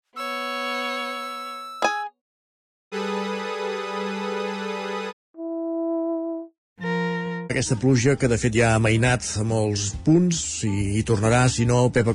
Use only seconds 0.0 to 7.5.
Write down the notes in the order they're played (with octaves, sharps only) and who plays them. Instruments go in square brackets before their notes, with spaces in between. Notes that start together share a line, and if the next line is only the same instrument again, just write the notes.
[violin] B3 C#5 [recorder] E6
[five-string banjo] G#4 G#5
[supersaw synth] G3 G#4 A4 B4 D#6
[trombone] E4
[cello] F3 A#4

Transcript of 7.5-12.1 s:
aquesta pluja que de fet ja ha mainat a molts punts, si hi tornarà, si no, Pepa